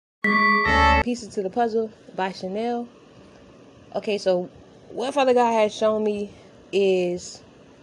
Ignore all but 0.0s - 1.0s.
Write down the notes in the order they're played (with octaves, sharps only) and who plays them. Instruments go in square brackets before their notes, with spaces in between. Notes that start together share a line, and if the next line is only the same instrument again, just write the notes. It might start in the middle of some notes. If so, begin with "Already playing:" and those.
[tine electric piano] G#3 [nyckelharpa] C#6 D6 [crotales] B6
[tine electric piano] D2 A#6 [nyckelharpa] C#4 D5 [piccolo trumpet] A4